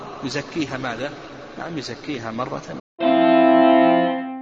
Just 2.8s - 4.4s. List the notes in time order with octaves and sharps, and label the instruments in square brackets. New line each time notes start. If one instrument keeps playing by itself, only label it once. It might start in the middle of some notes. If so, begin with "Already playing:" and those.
[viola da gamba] C4 [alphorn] E4 [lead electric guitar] C5 F5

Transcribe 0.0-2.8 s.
يزكيها ماذا؟ نعم يزكيها مرة